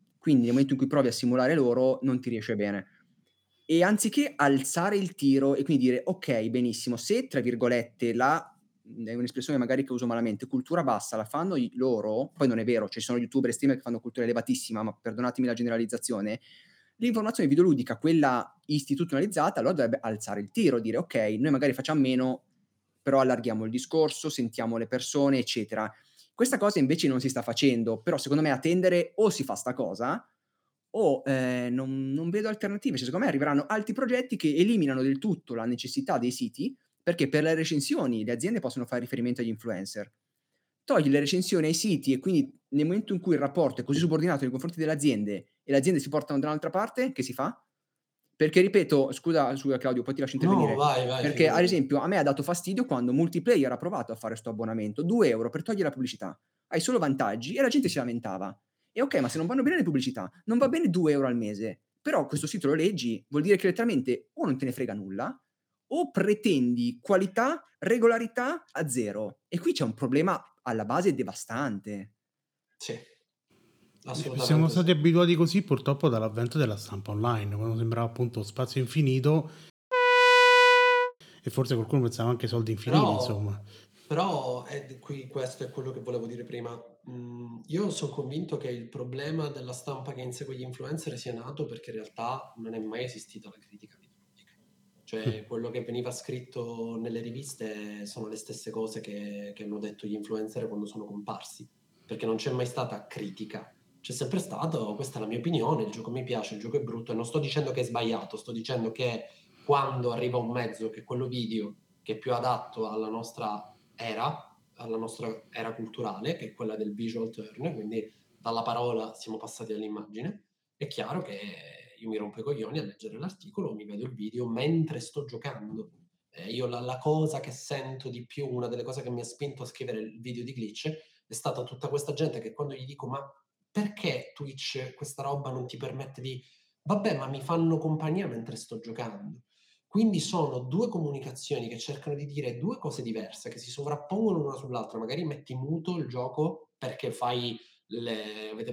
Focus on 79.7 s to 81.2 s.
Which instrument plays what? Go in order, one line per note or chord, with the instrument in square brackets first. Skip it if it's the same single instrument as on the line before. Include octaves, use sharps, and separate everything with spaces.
[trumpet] B4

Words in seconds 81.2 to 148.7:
e forse qualcuno pensava anche soldi infiniti, Però, insomma. Però è qui, questo è quello che volevo dire prima. Mm, io sono convinto che il problema della stampa che insegue gli influencer sia nato perché in realtà non è mai esistita la critica videoludica. Cioè, mm. quello che veniva scritto nelle riviste sono le stesse cose che, che hanno detto gli influencer quando sono comparsi, perché non c'è mai stata critica. C'è sempre stato, questa è la mia opinione, il gioco mi piace, il gioco è brutto e non sto dicendo che è sbagliato, sto dicendo che quando arriva un mezzo che è quello video, che è più adatto alla nostra era, alla nostra era culturale, che è quella del visual turn, quindi dalla parola siamo passati all'immagine, è chiaro che io mi rompo i coglioni a leggere l'articolo, mi vedo il video mentre sto giocando. Eh, io la, la, cosa che sento di più, una delle cose che mi ha spinto a scrivere il video di Glitch, è stata tutta questa gente che quando gli dico ma perché Twitch questa roba non ti permette di... Vabbè, ma mi fanno compagnia mentre sto giocando. Quindi sono due comunicazioni che cercano di dire due cose diverse, che si sovrappongono l'una sull'altra. Magari metti muto il gioco perché fai le,